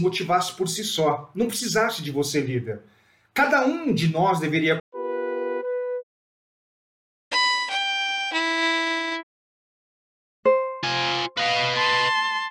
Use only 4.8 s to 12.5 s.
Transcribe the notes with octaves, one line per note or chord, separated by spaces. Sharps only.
B3 F4 G4 A#4 B4
B4
B5
G5
E4
C5
F4 G#5
B4 D#5 F5
A5 C6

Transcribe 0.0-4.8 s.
motivasse por si só, não precisasse de você, líder. Cada um de nós deveria